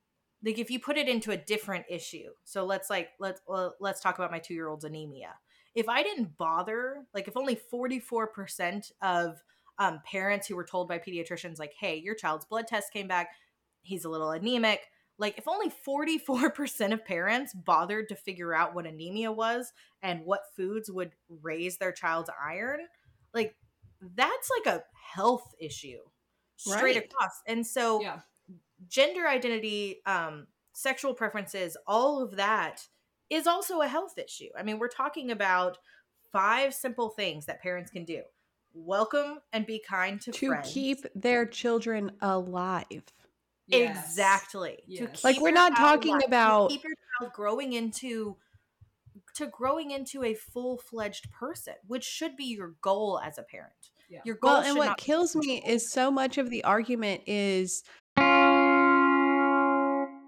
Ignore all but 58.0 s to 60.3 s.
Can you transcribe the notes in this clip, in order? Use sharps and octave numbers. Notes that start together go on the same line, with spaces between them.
C#4 F4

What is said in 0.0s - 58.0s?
like if you put it into a different issue so let's like let's well, let's talk about my two year old's anemia if i didn't bother like if only 44% of um, parents who were told by pediatricians like hey your child's blood test came back he's a little anemic like if only 44% of parents bothered to figure out what anemia was and what foods would raise their child's iron like that's like a health issue straight Right. across and so Yeah. Gender identity um sexual preferences all of that is also a health issue i mean we're talking about five simple things that parents can do welcome and be kind to, friends. To friends. keep their children alive. Yes. Exactly. To Yes. keep Like, we're not talking alive, to about- keep your child growing into to growing into a full fledged person, which should be your goal as a parent. Yeah. Your goal Well, and what not kills me is so much of the argument is,